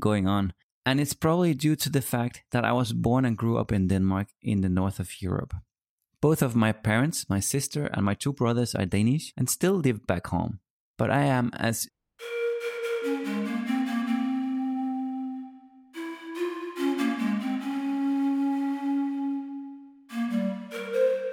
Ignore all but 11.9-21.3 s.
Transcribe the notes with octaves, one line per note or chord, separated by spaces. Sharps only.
A#4
A#4
A#4
C#4
G#3
A#3
C4
A#3
C4
E4
F4
C#4
A#3
G#3
C4
C#4
A#3
G3
A#4
C5